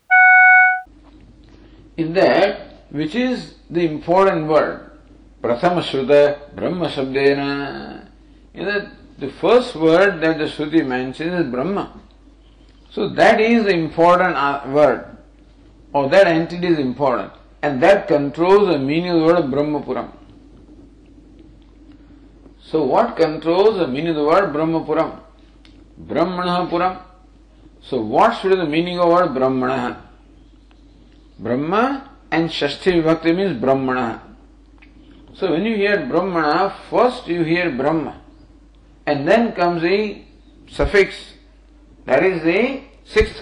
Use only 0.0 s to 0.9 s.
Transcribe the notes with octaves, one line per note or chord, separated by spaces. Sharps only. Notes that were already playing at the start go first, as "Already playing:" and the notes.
F#5